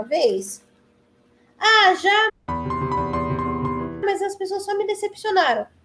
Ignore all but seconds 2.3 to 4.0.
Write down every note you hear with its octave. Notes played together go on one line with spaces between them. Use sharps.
E2 B5
C3
C6
C3
B5
E2
E2 C6
C3
C6
E2
C3 C6
E3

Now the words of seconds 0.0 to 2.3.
vez? Ah, já,